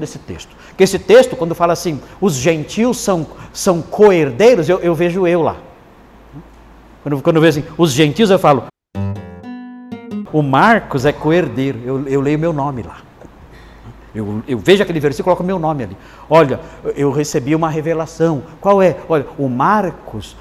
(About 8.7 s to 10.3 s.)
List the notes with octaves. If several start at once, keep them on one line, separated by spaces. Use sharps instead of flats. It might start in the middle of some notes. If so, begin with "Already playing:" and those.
G2
F2
B3
A#3
G#3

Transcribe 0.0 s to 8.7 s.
desse texto. Que esse texto, quando fala assim, os gentios são, são co-herdeiros, eu, eu, vejo eu lá. Quando, quando eu vejo assim, os gentios, eu falo,